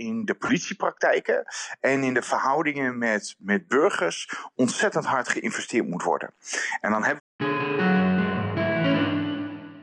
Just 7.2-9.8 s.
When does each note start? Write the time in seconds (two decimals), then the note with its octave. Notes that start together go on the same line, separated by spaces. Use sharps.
7.41 D3 G#4
7.60 D3
7.79 F#3 F#4
7.98 F#2
8.18 G#3
8.37 G#2
8.56 D2 E4
8.76 E3
8.84 C#4
8.94 G#2 D4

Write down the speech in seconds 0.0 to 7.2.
in de politiepraktijken en in de verhoudingen met, met burgers ontzettend hard geïnvesteerd moet worden. En dan hebben